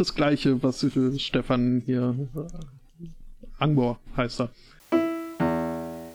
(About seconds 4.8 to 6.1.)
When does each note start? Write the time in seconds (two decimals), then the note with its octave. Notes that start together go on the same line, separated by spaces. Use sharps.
4.92 E4
5.40 E2